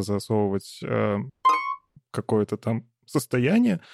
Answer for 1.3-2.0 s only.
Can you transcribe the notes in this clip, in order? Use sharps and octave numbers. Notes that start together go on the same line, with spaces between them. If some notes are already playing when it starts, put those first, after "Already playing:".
C6 C#6 D#6